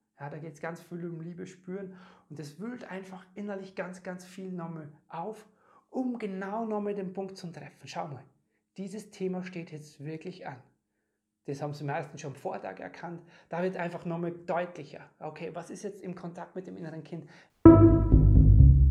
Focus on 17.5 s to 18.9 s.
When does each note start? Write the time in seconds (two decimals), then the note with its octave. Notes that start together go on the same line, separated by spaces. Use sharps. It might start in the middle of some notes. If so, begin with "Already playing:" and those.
17.65 G#1 E4
17.89 G#1
18.12 G#1
18.36 G#1
18.59 C#2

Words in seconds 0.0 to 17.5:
Ja, da geht es ganz viel um Liebe spüren und es wühlt einfach innerlich ganz, ganz viel nochmal auf, um genau nochmal den Punkt zu treffen. Schau mal, dieses Thema steht jetzt wirklich an. Das haben sie meistens schon am Vortag erkannt. Da wird einfach nochmal deutlicher. Okay, was ist jetzt im Kontakt mit dem inneren Kind